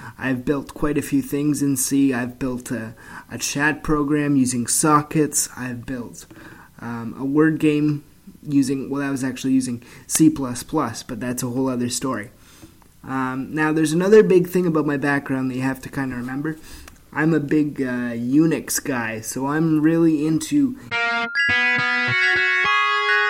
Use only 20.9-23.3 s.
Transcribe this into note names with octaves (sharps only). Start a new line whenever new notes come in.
A#3 F6
G#6 B6 F7
B3
B3 F6
F#4
G#6 B6 F7
F#4
G#4 C#6
F#6 A#6 F7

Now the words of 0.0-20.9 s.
I've built quite a few things in C. I've built a, a chat program using sockets. I've built um, a word game using, well, I was actually using C, but that's a whole other story. Um, now, there's another big thing about my background that you have to kind of remember. I'm a big uh, Unix guy, so I'm really into